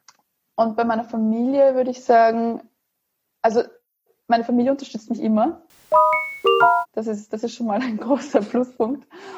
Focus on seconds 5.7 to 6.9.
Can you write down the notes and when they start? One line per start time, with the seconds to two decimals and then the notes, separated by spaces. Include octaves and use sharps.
5.92 D#5 B5 D#6
6.13 C#7
6.44 G4 A#4 D6 F7
6.60 F5 A#5 B5 F6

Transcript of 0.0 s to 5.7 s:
und bei meiner Familie würde ich sagen, also meine Familie unterstützt mich immer.